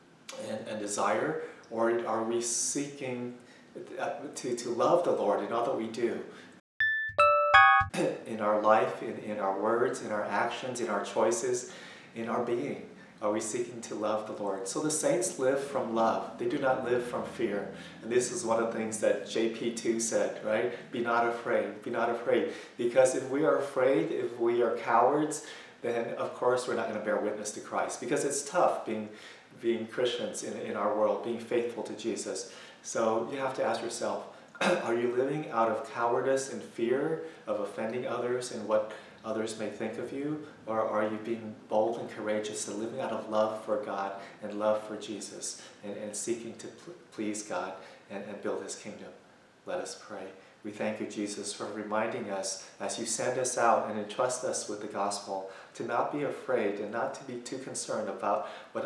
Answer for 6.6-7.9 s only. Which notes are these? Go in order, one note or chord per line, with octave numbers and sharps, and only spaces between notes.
A6
D5 E6
G5 C#6 D#6 F#6 G#6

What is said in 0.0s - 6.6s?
and, and desire? Or are we seeking to, to love the Lord in all that we do?